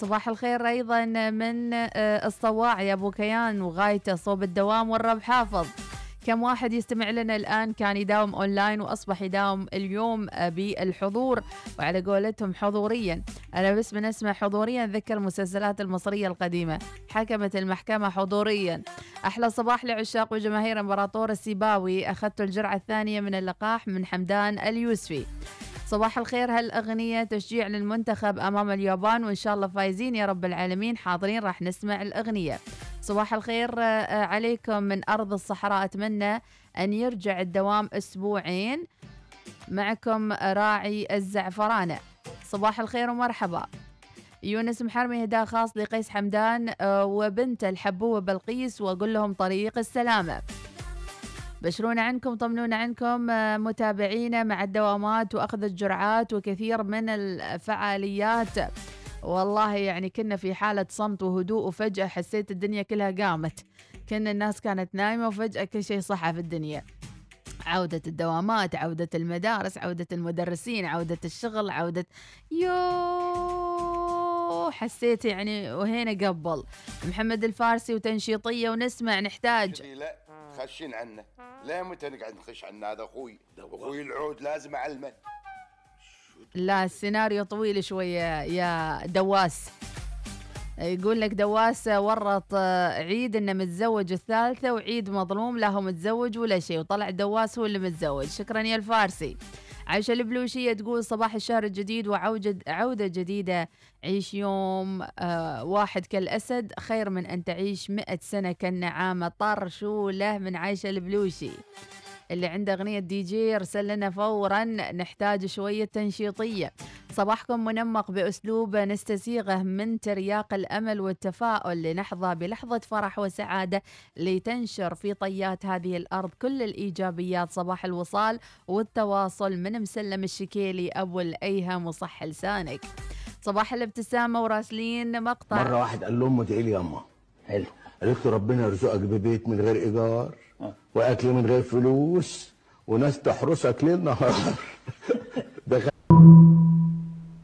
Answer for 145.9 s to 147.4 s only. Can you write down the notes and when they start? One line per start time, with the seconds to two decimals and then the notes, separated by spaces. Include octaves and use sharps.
146.10 E3